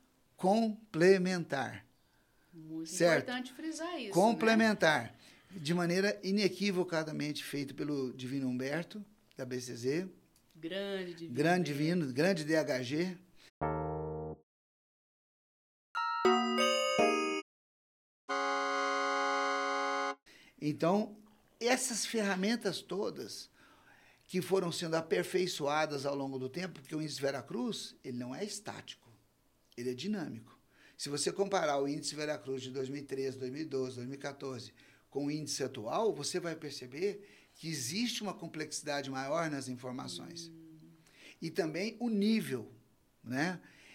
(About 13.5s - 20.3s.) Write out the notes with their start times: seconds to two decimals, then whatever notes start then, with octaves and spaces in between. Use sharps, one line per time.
13.62 D#2 A#3 A4
15.95 A#5 E6 F6
16.25 A#3 F#4 D#6 B6
16.58 C5 D5 D#6 C#7 F7 F#7
16.99 G#3 A#3 D#4 G4 D#7
18.29 C#4 G#4 F#5 C6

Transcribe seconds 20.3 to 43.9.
Então, essas ferramentas todas que foram sendo aperfeiçoadas ao longo do tempo, porque o índice Veracruz, ele não é estático, ele é dinâmico. Se você comparar o índice Veracruz de 2013, 2012, 2014 com o índice atual, você vai perceber que existe uma complexidade maior nas informações. E também o nível, né?